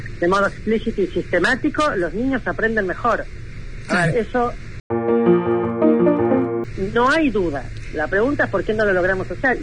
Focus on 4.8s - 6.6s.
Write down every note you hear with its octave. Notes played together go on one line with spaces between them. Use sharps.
A#2
A#3
F3
A#2
A#2
A#3 D#4
F3
D4
A#2
C4
A#2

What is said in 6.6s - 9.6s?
no hay duda. La pregunta es por qué no lo logramos hacer.